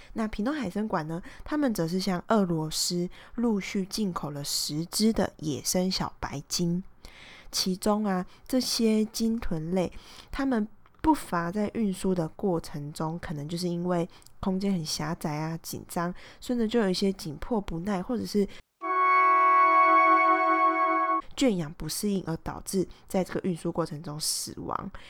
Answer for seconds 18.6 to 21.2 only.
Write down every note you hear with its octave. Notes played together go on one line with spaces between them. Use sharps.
E4 F#4 C#6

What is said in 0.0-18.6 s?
那屏东海生馆呢，他们则是向俄罗斯陆续进口了十只的野生小白鲸，其中啊，这些鲸豚类，它们不乏在运输的过程中，可能就是因为空间很狭窄啊、紧张，甚至就有一些紧迫不耐，或者是